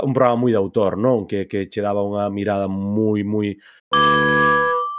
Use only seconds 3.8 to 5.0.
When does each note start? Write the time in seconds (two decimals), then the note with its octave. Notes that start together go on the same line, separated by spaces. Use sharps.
3.93 D2 B4 D6 G#6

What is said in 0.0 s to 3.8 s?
un programa moi de autor, non? Que, que che daba unha mirada moi, moi